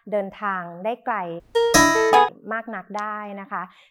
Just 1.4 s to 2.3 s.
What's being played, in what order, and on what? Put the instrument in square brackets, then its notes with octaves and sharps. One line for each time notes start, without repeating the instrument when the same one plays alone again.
[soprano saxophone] A#4
[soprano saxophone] D4 [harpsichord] E4 D#5
[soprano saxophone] A4
[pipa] B3 G#4